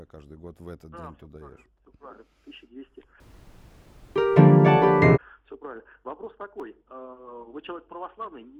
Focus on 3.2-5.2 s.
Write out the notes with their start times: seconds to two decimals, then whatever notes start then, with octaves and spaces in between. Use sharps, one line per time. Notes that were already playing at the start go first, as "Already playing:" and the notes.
4.15 G4 A#4
4.36 D3 F3 G3 A#3 D4
4.64 C#5 D5 F#5 A5
4.82 G4 B4
5.02 E1 C#2 A#6 C7